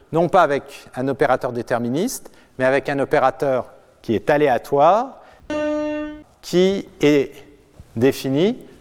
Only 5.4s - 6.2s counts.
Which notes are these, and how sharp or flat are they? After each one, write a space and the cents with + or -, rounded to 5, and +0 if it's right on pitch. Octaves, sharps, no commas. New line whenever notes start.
D4 +40